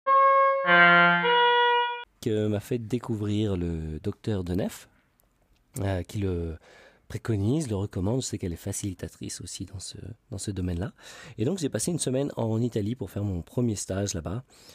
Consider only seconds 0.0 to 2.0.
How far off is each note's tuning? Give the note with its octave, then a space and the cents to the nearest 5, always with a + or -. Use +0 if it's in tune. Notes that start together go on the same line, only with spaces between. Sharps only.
C#5 -30
F3 -10
B4 -45